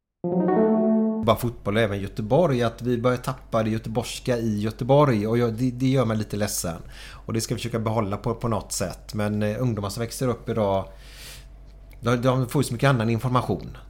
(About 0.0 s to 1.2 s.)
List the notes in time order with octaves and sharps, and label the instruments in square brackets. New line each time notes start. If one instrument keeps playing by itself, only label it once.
[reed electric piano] F3
F#3
D#4
F#4
A3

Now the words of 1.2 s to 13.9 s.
bara fotboll, även Göteborg. Att vi börjar tappa det göteborgska i Göteborg. Och jag, det, det gör mig lite ledsen. Och det ska vi försöka behålla på, på något sätt. Men eh, ungdomar som växer upp idag de, de får ju så mycket annan information.